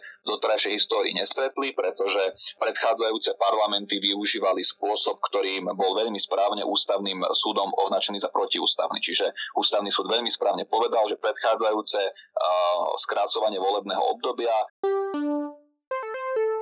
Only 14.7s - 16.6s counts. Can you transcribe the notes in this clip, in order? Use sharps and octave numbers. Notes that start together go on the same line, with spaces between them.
G4
D4
C5
A4
C5
A4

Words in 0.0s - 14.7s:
do trajšej histórii nestretli, pretože predchádzajúce parlamenty využívali spôsob, ktorým bol veľmi správne ústavným súdom označený za protiústavný. Čiže ústavný súd veľmi správne povedal, že predchádzajúce uh, skrácovanie volebného obdobia